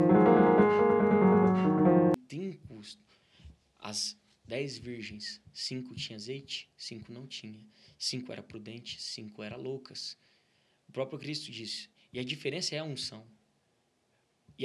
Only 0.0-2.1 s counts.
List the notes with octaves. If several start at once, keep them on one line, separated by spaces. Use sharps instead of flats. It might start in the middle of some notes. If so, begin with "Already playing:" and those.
Already playing: D#3 F3
F#3
G#3
A#3
G#3
A#3
G#3
A#3
A#3
G#3
G#3
F#3
G#3
F#3
D#3
D#3
F3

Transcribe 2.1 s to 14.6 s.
tem um custo. As dez virgens, cinco tinham azeite, cinco não tinha. Cinco era prudente, cinco era loucas. O próprio Cristo disse. E a diferença é a unção. E